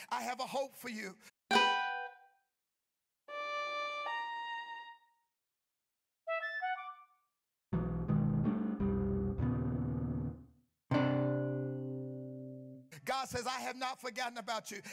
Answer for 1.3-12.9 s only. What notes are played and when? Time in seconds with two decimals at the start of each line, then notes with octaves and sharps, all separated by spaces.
1.51 B4 F#5 G5
3.31 D5
4.11 A#5
6.27 E5
6.42 A6
6.61 F#5
6.77 D6
7.73 B1 E3 F#3
8.08 G1 B2 D#3 G#3
8.44 G3 A3 C#4 D4
8.80 F1 B1 G3
9.38 D#2 A#2 C#3 B3
10.91 C3 D4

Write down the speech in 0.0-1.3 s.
I have a hope for you.